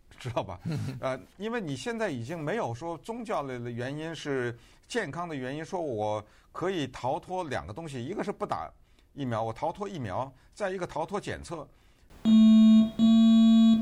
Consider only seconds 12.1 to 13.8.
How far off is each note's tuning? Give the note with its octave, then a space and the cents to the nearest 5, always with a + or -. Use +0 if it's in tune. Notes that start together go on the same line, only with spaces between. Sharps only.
A3 +0
A3 +40